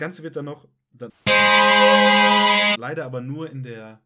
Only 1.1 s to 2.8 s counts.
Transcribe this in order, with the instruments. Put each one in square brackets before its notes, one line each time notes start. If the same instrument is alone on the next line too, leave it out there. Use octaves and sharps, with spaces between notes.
[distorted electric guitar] G#3 [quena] C5 [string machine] B5